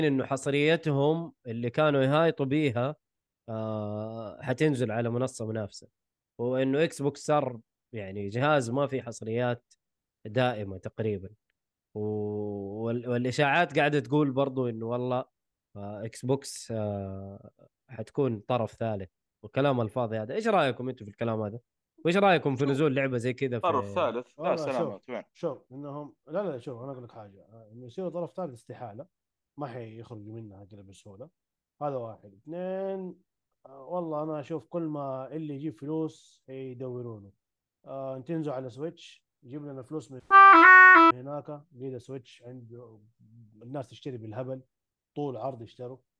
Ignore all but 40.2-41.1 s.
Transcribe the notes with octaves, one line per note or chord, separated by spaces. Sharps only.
G4
E4
F#4
E4